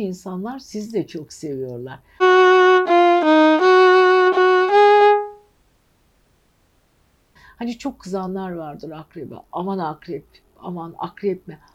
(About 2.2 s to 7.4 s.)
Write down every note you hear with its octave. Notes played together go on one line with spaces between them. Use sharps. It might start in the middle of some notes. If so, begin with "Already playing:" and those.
Already playing: F#4
F4
D#4
F#4
F#4
G#4